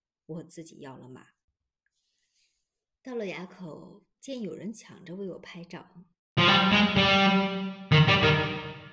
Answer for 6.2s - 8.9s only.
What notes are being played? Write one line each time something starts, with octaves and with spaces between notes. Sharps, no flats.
F3
G3
G#3
G3
D#3
G3
D#3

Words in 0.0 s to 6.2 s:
我自己要了马。到了垭口，见有人抢着为我拍照。